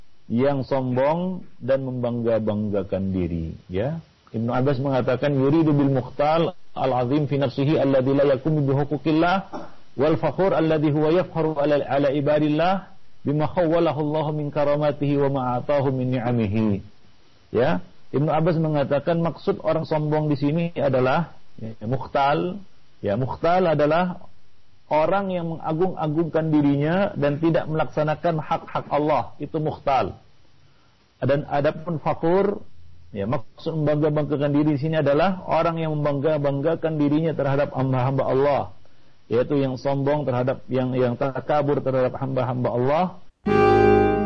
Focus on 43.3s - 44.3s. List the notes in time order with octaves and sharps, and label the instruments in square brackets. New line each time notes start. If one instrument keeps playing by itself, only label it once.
[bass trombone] G#1 [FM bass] G#3 [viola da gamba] G4